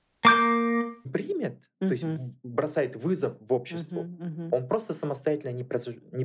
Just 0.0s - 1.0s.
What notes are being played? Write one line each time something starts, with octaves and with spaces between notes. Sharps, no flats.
A#3 D6 G6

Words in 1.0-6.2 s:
примет, uh-huh. то есть бросает вызов в обществу, uh-huh, uh-huh. он просто самостоятельно не, прож... не